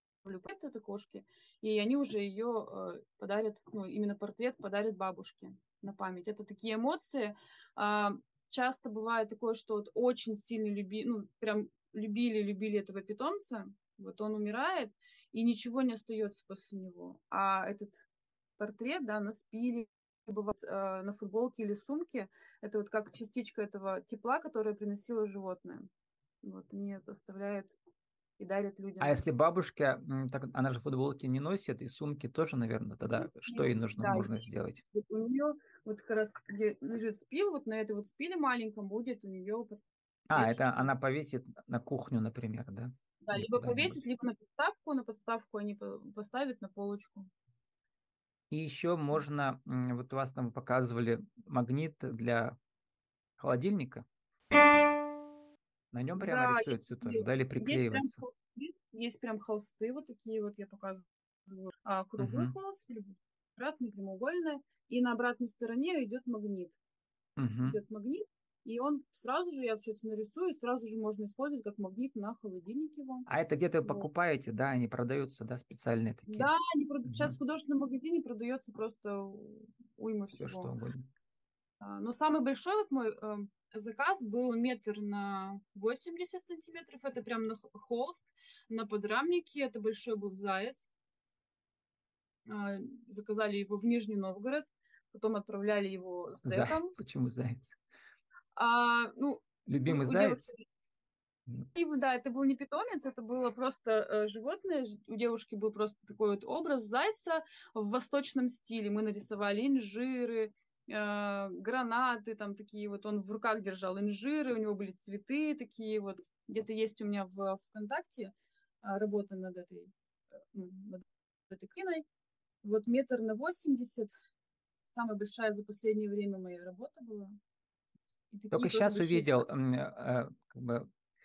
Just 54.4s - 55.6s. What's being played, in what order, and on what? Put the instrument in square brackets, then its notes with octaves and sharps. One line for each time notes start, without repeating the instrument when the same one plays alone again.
[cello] D4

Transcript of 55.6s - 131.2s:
На нем прямо да, рисуется тоже, да, или приклеивается? Есть прям, есть прям холсты вот такие вот я показываю. А, круглый угу. холст, обратный, прямоугольный. И на обратной стороне идет магнит. Угу. Идет магнит, и он сразу же, я сейчас нарисую, сразу же можно использовать как магнит на холодильнике его. А это где-то вот. покупаете, да, они продаются, да, специальные такие? Да, они прод... угу. сейчас в художественном магазине продается просто уйма всего. Все что угодно. А, но самый большой вот мой э, заказ был метр на 80 сантиметров, это прям на холст, на подрамнике, это большой был заяц. Э, заказали его в Нижний Новгород, потом отправляли его с деком. Почему заяц? А, ну, Любимый заяц? Девушки, да, это был не питомец, это было просто э, животное. У девушки был просто такой вот образ зайца в восточном стиле. Мы нарисовали инжиры, э, гранаты, там такие вот. Он в руках держал инжиры, у него были цветы такие вот. Где-то есть у меня в ВКонтакте э, работа над этой, э, ну, над этой книной. Вот метр на 80. Самая большая за последнее время моя работа была. Только сейчас увидел, э, как бы,